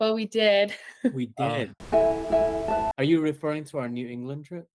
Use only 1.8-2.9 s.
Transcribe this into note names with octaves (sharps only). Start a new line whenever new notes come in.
E4 A4 E5 G#5
E4 A4 E5 G#5
B4 E5 A5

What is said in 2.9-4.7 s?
Are you referring to our New England trip?